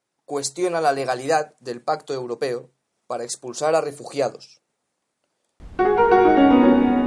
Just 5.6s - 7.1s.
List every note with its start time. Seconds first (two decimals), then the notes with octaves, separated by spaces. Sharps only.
5.79 F#4
5.85 G#4
5.98 A#4
6.11 F#4
6.25 D#4
6.37 C#4
6.50 B3
6.63 C#4